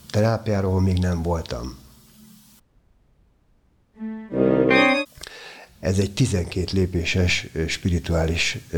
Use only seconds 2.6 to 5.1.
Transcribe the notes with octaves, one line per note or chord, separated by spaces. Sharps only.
A3
C2 D#3 G3
C4 D4 C#5 D#6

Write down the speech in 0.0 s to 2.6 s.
terápiáról, még nem voltam.